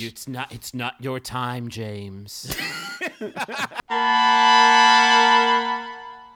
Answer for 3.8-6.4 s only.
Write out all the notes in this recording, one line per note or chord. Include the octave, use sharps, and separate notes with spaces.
A#3 A#4 F#5 A5 B5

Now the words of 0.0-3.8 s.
It's not. It's not your time, James.